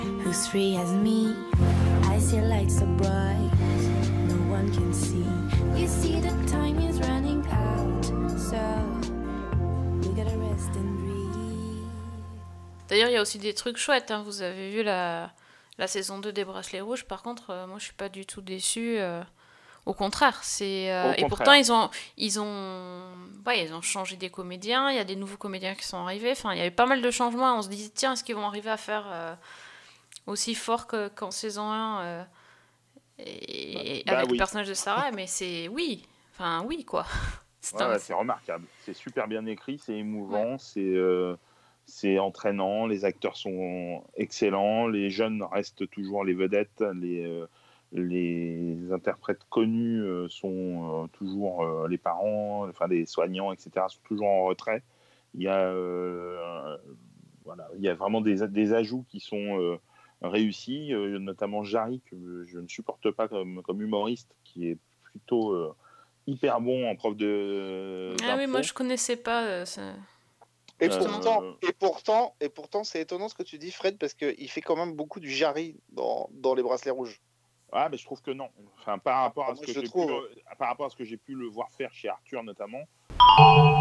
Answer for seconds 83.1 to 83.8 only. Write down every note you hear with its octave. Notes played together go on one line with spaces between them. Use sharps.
B5
A5
D3 G5
D3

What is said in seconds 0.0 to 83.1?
who's free as me. I see lights so bright, no one can see. You see the time is running out, so we gotta rest and breathe. D'ailleurs, il y a aussi des trucs chouettes. Hein. Vous avez vu la, la saison 2 des Bracelets Rouges. Par contre, euh, moi, je suis pas du tout déçue. Euh, au contraire, c'est euh, et pourtant ils ont ils ont ouais, ils ont changé des comédiens. Il y a des nouveaux comédiens qui sont arrivés. Enfin, il y avait pas mal de changements. On se dit tiens, est-ce qu'ils vont arriver à faire euh, aussi fort qu'en qu saison 1 euh, et, bah, avec oui. le personnage de Sarah, mais c'est oui, enfin oui quoi. C'est ouais, remarquable, c'est super bien écrit, c'est émouvant, ouais. c'est euh, c'est entraînant, les acteurs sont excellents, les jeunes restent toujours les vedettes, les euh, les interprètes connus euh, sont toujours les parents, enfin les soignants, etc. sont toujours en retrait. Il y a voilà, il y a vraiment des, des ajouts qui sont réussi, euh, notamment Jarry, que je ne supporte pas comme, comme humoriste, qui est plutôt euh, hyper bon en prof de. Ah oui, moi je connaissais pas. Euh, et, pourtant, et pourtant, et pourtant, c'est étonnant ce que tu dis, Fred, parce qu'il fait quand même beaucoup du Jarry dans, dans les bracelets rouges. Ah, mais je trouve que non. Enfin, par rapport à ce que j'ai pu, par rapport à ce que j'ai pu le voir faire chez Arthur notamment,